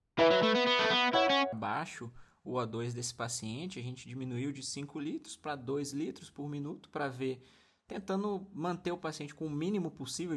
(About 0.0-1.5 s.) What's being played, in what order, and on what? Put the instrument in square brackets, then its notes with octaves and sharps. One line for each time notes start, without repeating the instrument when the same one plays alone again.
[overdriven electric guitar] E3 [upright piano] B4 E5
[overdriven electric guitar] F#3
A3
B3
B3
A3
B3
[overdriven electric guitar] E4 [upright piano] C#5 F#5
[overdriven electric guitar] C#4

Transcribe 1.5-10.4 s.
baixo o O2 desse paciente, a gente diminuiu de 5 litros para 2 litros por minuto para ver, tentando manter o paciente com o mínimo possível